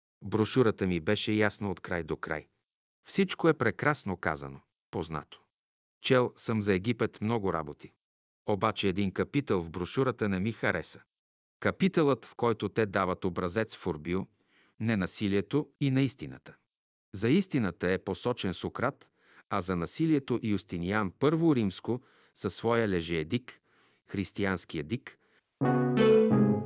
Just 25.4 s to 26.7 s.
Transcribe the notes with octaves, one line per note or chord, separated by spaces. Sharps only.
C#3 B3 F#4
A3 A4 B4
G#2 C3 G#4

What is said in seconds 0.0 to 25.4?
Брошурата ми беше ясна от край до край. Всичко е прекрасно казано, познато. Чел съм за Египет много работи. Обаче един капитал в брошурата не ми хареса. Капиталът, в който те дават образец в Урбио, ненасилието и на истината. За истината е посочен Сократ, а за насилието Юстиниан Първо Римско със своя лежиедик, християнския дик,